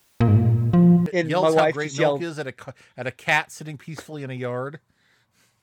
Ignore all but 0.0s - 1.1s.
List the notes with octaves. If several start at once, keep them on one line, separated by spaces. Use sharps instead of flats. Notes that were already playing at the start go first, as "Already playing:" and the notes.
A#2
G#2
A#2
F3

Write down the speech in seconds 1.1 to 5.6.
And yells how great milk yelled- is at a at a cat sitting peacefully in a yard.